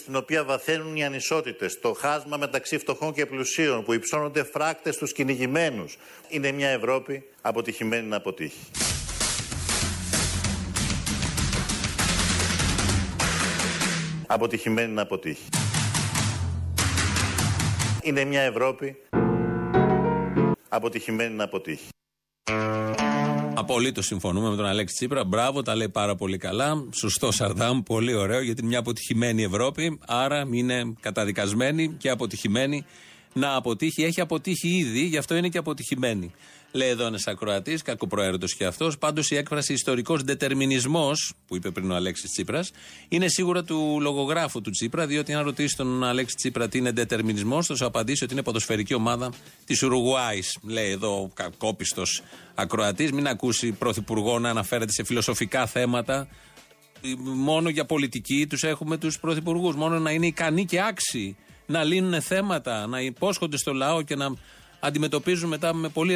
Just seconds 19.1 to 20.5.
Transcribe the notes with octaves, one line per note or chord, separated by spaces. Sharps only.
C2 A#2 F3 A3
C#2 C#3 F#3 A3 F#4
F#4
A#4
C#3 F3 A3